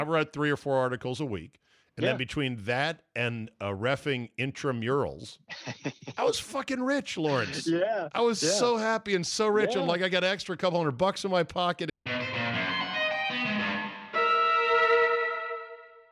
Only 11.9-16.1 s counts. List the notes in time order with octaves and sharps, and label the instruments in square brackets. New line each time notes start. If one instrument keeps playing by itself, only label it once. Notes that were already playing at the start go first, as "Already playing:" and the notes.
[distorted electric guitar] B2
C5
A#2
F#2
C6
F#5
D#5
G5
B3
G#3
G2
[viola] A#4 E5